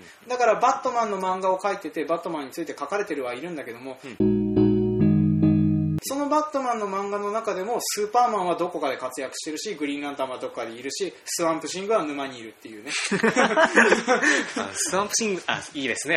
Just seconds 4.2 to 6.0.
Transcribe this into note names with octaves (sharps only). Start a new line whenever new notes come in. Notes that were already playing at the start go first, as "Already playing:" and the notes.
Already playing: A#1 A#2 G#3 D#4 F#4
A#1 A#2 G#3 D#4 F#4
F#2 D#3 G#3 D#4
F#2 D#3 G#3 D#4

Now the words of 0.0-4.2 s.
うんうんだからバットマンの漫画を描いててバットマンについて書かれてるはいるんだけども、うん。